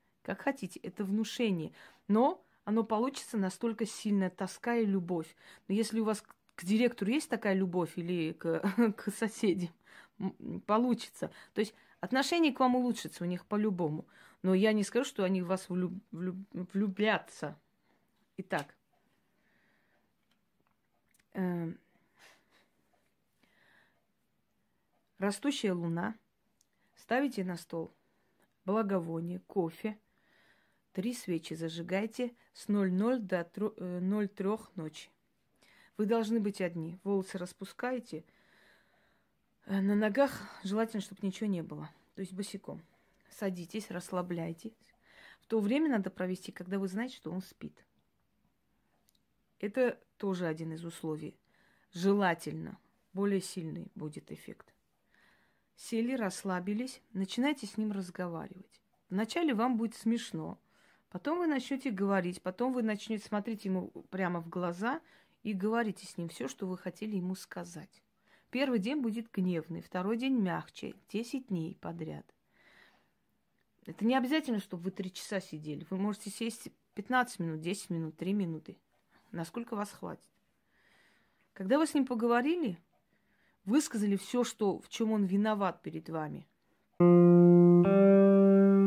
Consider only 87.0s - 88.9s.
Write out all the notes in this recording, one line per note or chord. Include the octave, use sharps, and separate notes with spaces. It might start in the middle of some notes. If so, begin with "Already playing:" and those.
Already playing: F3
G3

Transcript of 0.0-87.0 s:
Как хотите, это внушение. Но оно получится настолько сильная тоска и любовь. Но если у вас к директору есть такая любовь или к, к соседям, получится. То есть отношение к вам улучшится у них по-любому. Но я не скажу, что они в вас влюб, влюб, влюбятся. Итак, э, растущая луна. Ставите на стол благовоние, кофе, три свечи зажигайте с 00 до 03 э, ночи. Вы должны быть одни. Волосы распускаете. Э, на ногах желательно, чтобы ничего не было. То есть босиком. Садитесь, расслабляйтесь. В то время надо провести, когда вы знаете, что он спит. Это тоже один из условий. Желательно. Более сильный будет эффект. Сели, расслабились, начинайте с ним разговаривать. Вначале вам будет смешно, потом вы начнете говорить, потом вы начнете смотреть ему прямо в глаза и говорите с ним все, что вы хотели ему сказать. Первый день будет гневный, второй день мягче, 10 дней подряд. Это не обязательно, чтобы вы три часа сидели. Вы можете сесть 15 минут, 10 минут, 3 минуты. Насколько вас хватит. Когда вы с ним поговорили, высказали все, что, в чем он виноват перед вами.